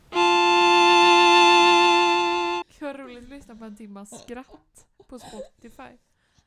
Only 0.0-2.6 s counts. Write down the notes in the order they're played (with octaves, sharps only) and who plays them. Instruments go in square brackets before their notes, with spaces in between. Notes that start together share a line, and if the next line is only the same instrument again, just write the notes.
[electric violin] F4 A5